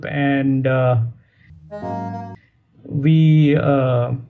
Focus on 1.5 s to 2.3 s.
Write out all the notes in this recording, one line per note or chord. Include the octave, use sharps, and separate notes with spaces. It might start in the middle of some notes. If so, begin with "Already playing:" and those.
Already playing: E2 D#3
G#3
G#2 F#3 A#3 C#4 F#4
A#3